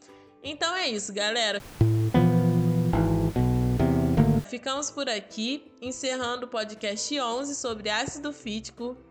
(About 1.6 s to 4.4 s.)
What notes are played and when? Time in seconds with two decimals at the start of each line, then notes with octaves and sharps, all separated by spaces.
1.81 A2
2.14 A#2 E3 F3 B3
2.93 G#1 E3
3.36 B1 B2
3.79 E2 C3
4.17 G#1 D3 A3 A#3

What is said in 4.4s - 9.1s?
Ficamos por aqui, encerrando o podcast 11 sobre ácido fítico,